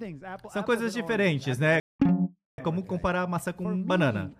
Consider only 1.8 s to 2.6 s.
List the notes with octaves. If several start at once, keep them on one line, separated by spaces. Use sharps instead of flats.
F3 F#3 C#4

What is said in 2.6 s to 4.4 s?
Como comparar maçã com banana.